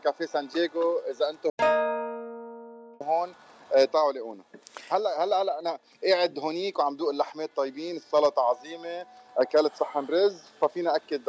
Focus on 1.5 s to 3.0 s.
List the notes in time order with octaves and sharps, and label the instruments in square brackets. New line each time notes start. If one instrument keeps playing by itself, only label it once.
[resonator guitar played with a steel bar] A#3 D#5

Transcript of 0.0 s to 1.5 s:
Cafe سان دييغو إذا أنتم